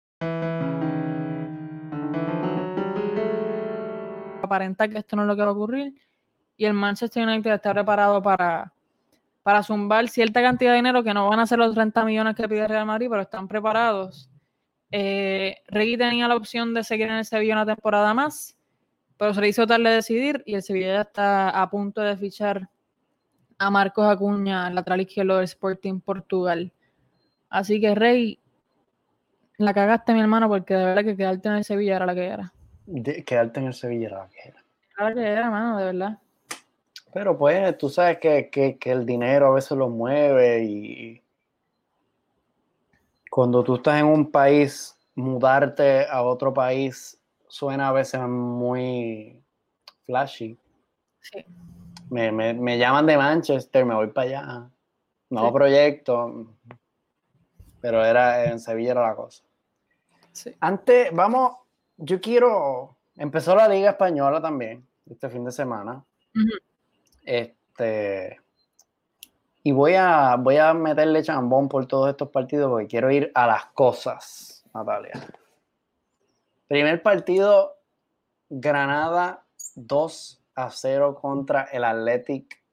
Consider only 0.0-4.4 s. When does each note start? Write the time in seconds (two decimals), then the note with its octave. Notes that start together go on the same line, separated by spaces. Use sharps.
0.21 E3
0.42 E3
0.61 C#3
0.81 D#3
1.92 D3
2.02 D#3
2.14 E3
2.28 F3
2.43 F#3
2.57 F#3
2.77 G3
2.96 G#3
3.16 A3